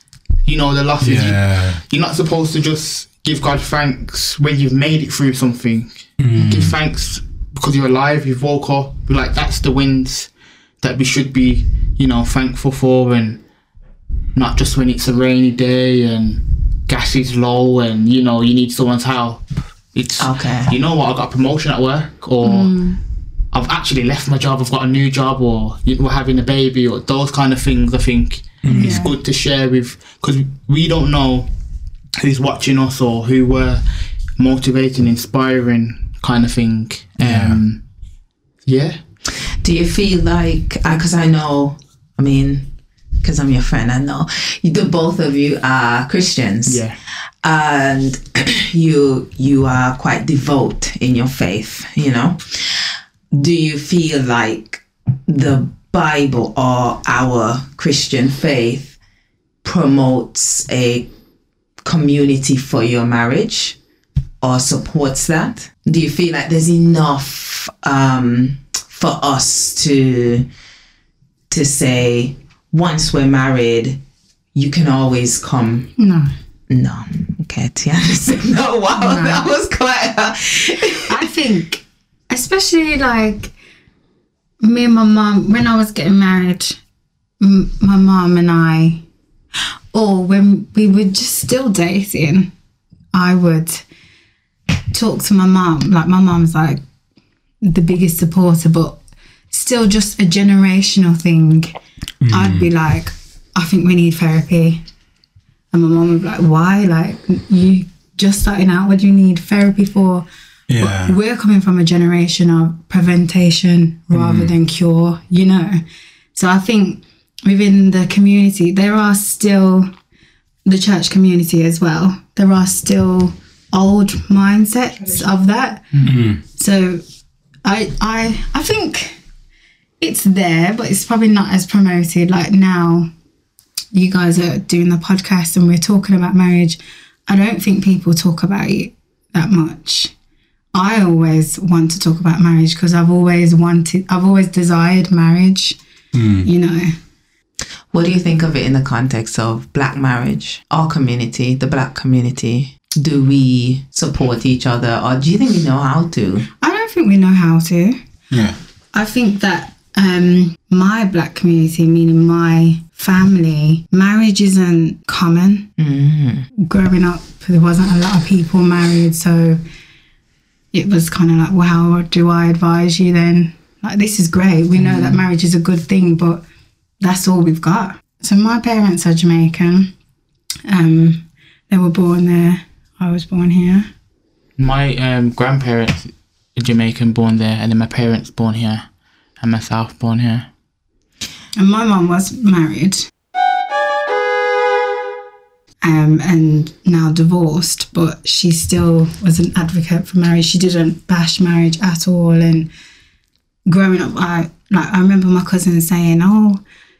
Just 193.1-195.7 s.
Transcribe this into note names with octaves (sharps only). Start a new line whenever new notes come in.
F#5 G5
D5 G#5
G#4 B4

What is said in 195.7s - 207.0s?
um, and now divorced, but she still was an advocate for marriage. She didn't bash marriage at all. And growing up, I like I remember my cousin saying, "Oh,